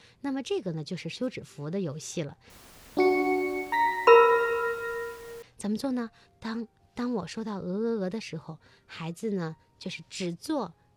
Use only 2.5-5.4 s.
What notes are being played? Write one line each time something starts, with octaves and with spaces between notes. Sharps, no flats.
D4 F#4 C#7
A#5 A#6 B6
A#4 B5 F6 A#6